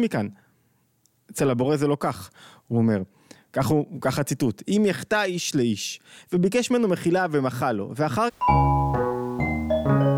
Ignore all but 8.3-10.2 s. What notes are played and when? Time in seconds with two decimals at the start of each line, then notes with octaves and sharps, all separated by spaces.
8.41 B5
8.48 C#2 G#5
8.94 B2 B3 F#4
9.39 D#2 F#5
9.70 D#5
9.86 C#3 G#3
10.00 C#5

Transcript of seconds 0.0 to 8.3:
מכאן. אצל הבורא זה לא כך, הוא אומר. ככה, ככה ציטוט, אם יחטא איש לאיש, וביקש ממנו מחילה ומחה לו, ואחר